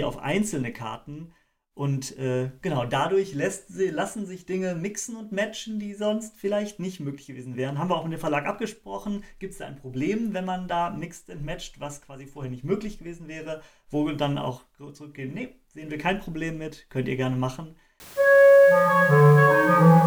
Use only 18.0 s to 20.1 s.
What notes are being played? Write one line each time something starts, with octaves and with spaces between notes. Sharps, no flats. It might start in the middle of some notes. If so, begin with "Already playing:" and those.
C#5
F3
C#5
D3
C#5
D#4
F3
E3